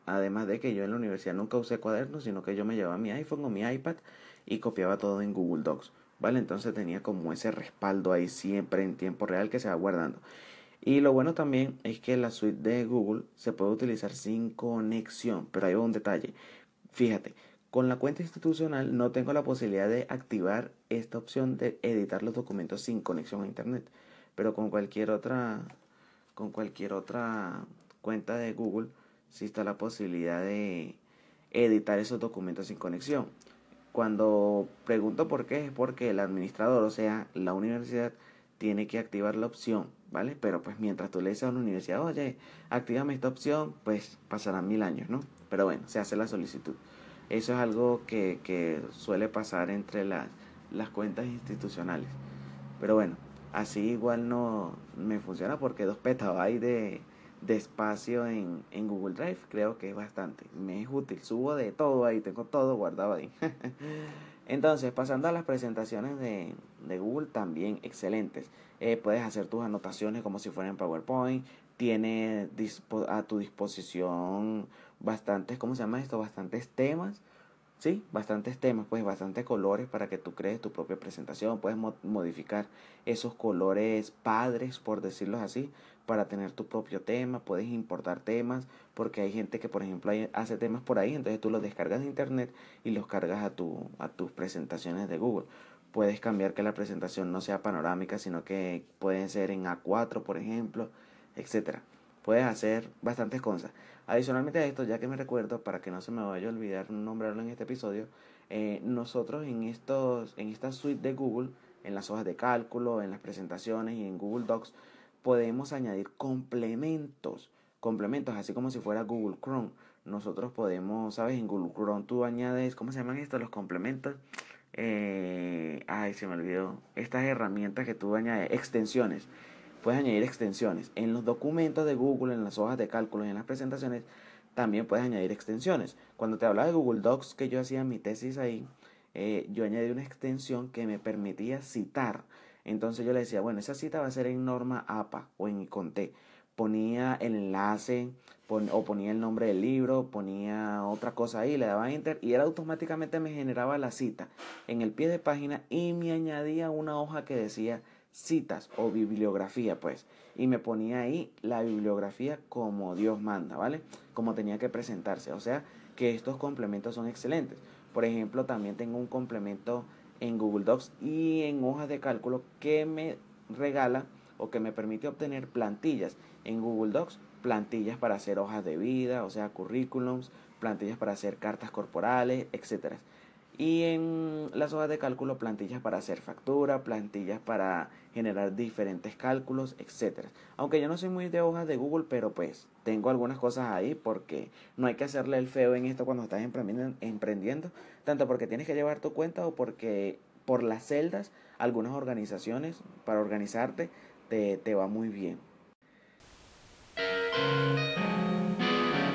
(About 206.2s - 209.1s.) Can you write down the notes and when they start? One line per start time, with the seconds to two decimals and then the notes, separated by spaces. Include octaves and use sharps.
206.97 A#4 E5
207.33 C#3 A#4 B4 C6
207.77 D#5
207.96 F3 F#3 G#3
208.59 B3 F4 G#4 B4 D5
208.92 D3 F3 F#3 A3 C#4 D#4